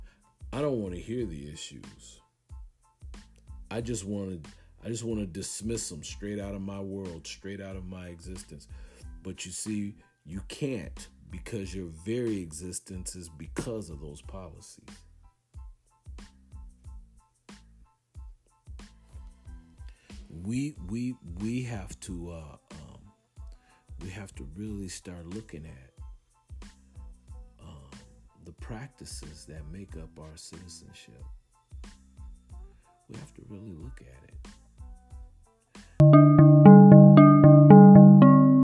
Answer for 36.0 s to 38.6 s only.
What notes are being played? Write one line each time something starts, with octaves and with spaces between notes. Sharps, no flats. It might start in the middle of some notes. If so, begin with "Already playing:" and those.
Already playing: D3
D4
D3
G3
D3
D4
D3
G3
D3
C4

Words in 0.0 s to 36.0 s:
I don't want to hear the issues. I just want to I just want to dismiss them straight out of my world, straight out of my existence. But you see, you can't because your very existence is because of those policies. We we we have to uh, um, we have to really start looking at the practices that make up our citizenship. We have to really look at it.